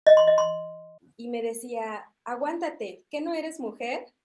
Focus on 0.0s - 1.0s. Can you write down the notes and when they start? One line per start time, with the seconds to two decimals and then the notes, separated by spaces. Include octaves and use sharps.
0.07 D#5
0.17 C6
0.27 D#5
0.38 C6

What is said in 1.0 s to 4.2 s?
y me decía, aguántate, ¿que no eres mujer?